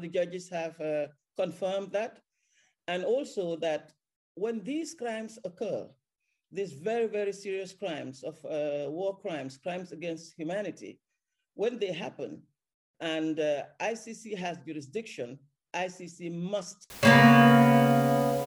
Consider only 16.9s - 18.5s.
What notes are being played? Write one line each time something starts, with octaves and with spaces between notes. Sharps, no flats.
C#3 A#3 B3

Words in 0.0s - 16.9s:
the judges have uh, confirmed that, and also that when these crimes occur, these very, very serious crimes of uh, war crimes, crimes against humanity, when they happen, and uh, ICC has jurisdiction, ICC must